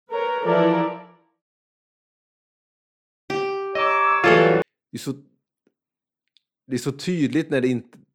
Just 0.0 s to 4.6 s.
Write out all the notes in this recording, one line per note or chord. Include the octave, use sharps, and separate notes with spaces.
A#4 B4 C#5
E3 F3 E4 A4 A#4 D5
G4
C#5 D#5 A#5 D6 E6
E2 E3 F#3 G3 A3 F4 A4